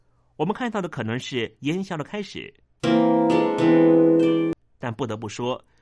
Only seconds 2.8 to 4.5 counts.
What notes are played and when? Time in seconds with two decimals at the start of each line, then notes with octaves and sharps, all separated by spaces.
2.83 E3 A#3 C4
3.30 G#3 D4 A4
3.58 E3 B3 C4
4.19 C5 D5